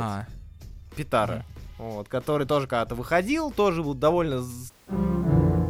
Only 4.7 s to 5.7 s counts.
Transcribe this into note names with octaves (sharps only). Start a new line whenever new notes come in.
C#2 F3 G3
A#1 F2 A#2 D3 E3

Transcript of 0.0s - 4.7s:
А, Питара. Вот, который тоже когда-то выходил, тоже был довольно